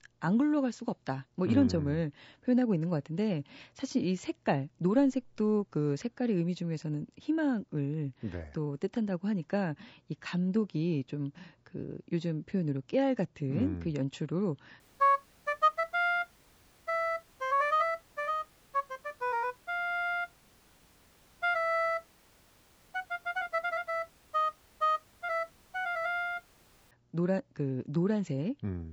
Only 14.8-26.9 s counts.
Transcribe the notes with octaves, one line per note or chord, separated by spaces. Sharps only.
C#5
D5
D#5
E5
F5
E5
C5
C#5
D5
D#5
E5
D5
D#5
C#5
C5
D5
B4
A#4
B4
F5
F5
E5
F#5
F5
F5
F#5
F5
E5
F5
E5
F5
E5
D#5
D#5
F5
E5
F#5
F5
E5
F5